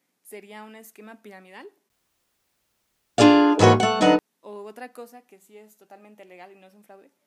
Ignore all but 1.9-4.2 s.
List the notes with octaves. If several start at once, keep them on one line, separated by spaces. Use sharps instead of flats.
D4 F4 G#4 D5 F5
G#2 E3 A#3 F#4 C#5
A3 F#5
D2 F#3 B3 D4 D#4 F#5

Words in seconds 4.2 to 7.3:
o otra cosa que sí es totalmente legal y no es un fraude,